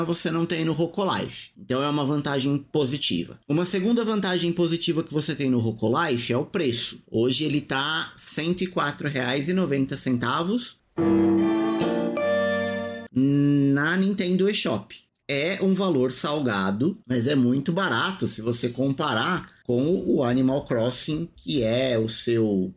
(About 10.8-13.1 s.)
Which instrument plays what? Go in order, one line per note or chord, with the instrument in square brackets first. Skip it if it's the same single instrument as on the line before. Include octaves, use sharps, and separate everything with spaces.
[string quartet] G2 B2 A#3 [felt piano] E3
[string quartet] C#3 A3 G4
[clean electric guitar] F3 A#3 D4
[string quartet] G2 A#3 A6 [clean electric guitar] D5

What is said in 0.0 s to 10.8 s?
você não tem no Rocolife. Então é uma vantagem positiva. Uma segunda vantagem positiva que você tem no Rocolife é o preço. Hoje ele tá R$ 104,90